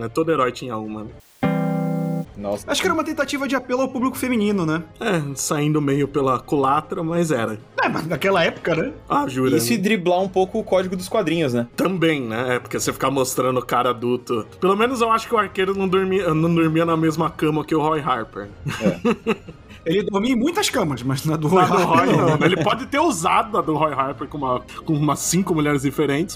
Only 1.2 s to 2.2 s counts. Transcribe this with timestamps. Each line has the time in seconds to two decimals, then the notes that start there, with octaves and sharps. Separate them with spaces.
1.43 E3 G3 C4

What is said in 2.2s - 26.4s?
Nossa. Acho que era uma tentativa de apelo ao público feminino, né? É, saindo meio pela culatra, mas era. É, mas naquela época, né? Ah, jura. Isso e driblar um pouco o código dos quadrinhos, né? Também, né? É, porque você ficar mostrando o cara adulto. Pelo menos eu acho que o arqueiro não dormia, não dormia na mesma cama que o Roy Harper. Ele dormia em muitas camas, mas na do Não, Roy do Harper, Roy, não. não. Ele pode ter usado a do Roy Harper com, uma, com umas cinco mulheres diferentes,